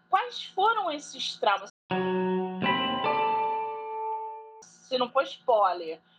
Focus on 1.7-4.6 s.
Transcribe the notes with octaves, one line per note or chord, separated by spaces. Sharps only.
F#3
D#2 C4 B5
A4 D5